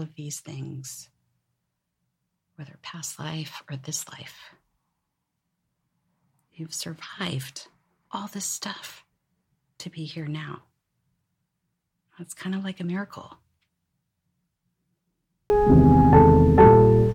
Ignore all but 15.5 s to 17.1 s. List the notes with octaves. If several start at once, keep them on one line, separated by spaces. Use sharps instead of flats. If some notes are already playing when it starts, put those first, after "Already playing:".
Already playing: G#4 G#5
E2 C3 D#3 G#3
E2 C3 D#3 G#3 A4 A5
G3 A4 A5
A#2